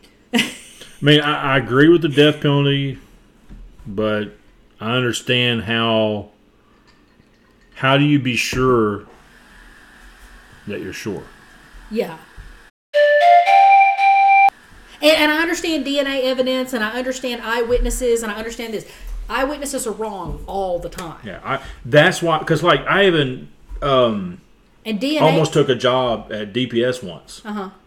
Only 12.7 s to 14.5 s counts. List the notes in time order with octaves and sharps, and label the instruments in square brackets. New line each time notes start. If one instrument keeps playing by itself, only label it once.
[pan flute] D5
F5
G5
G5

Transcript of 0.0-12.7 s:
I mean, I, I agree with the death penalty, but I understand how. How do you be sure that you're sure? Yeah.